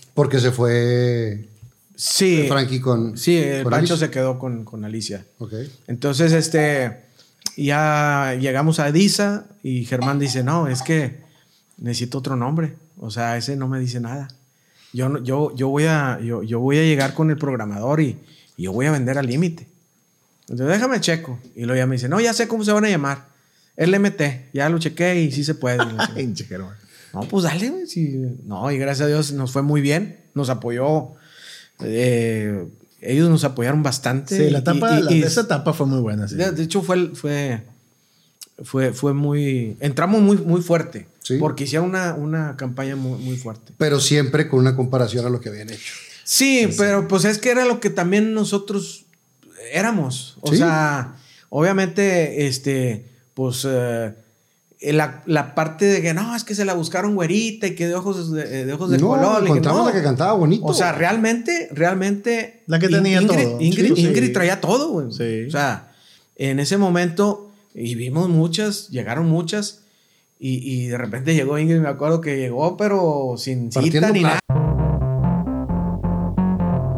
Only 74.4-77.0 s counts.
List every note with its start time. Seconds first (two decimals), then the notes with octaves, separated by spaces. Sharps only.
74.50 C3
74.55 D#3
74.67 C2
74.78 C3 D#3
75.01 C3
75.18 C2
75.24 F3
75.36 C2
75.46 C4
75.53 C2
75.69 F#1 F3
75.86 F#1
76.03 F#1 F3
76.20 F#1
76.37 F#1 F#3
76.55 F#1 F3
76.72 C3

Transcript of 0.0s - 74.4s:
porque se fue Sí. Frankie con Sí, el con Pancho Alicia. se quedó con, con Alicia. Ok. Entonces, este, ya llegamos a Disa y Germán dice, no, es que necesito otro nombre. O sea, ese no me dice nada. Yo, yo, yo, voy, a, yo, yo voy a llegar con el programador y, y yo voy a vender al límite. Entonces, déjame checo. Y luego ya me dice, no, ya sé cómo se van a llamar. LMT. Ya lo chequé y sí se puede. No, pues dale, güey. sí. No, y gracias a Dios nos fue muy bien. Nos apoyó. eh, ellos nos apoyaron bastante. Sí, la etapa, Y- y- la- y- esa etapa fue muy buena. sí. de, de hecho, fue, fue, fue, fue muy. Entramos muy, muy fuerte. Sí. porque hicieron una, una campaña muy, muy fuerte. Pero siempre con una comparación a lo que habían hecho. Sí, pero pues es que era lo que también nosotros éramos. O Sí. sea, obviamente, este, pues eh, la, la parte de que no, es que se la buscaron güerita y que de ojos de, de ojos de No, color. encontramos no. la que cantaba bonito. O sea, realmente, realmente. La que In- tenía Ingrid, todo. Ingrid, Sí, sí. Ingrid traía todo, güey. Sí. O sea, en ese momento, y vimos muchas, llegaron muchas. Y, y de repente llegó Ingrid, me acuerdo que llegó, pero sin cita Partiendo ni plaza.